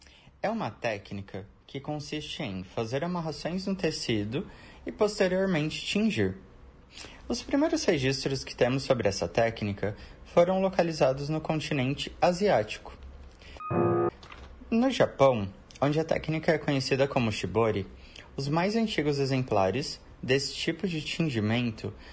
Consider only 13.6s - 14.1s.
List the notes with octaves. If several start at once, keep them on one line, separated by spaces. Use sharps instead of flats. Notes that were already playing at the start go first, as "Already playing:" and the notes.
Already playing: D#6
A#2 F3 G#3 B3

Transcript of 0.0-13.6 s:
É uma técnica que consiste em fazer amarrações no tecido e posteriormente tingir. Os primeiros registros que temos sobre essa técnica foram localizados no continente asiático.